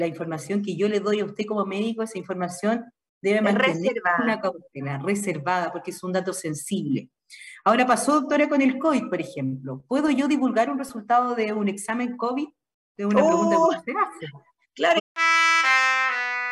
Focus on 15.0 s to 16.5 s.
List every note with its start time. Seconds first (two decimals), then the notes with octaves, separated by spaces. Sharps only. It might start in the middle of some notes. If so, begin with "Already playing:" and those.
15.18 E4
15.64 C4
16.09 B3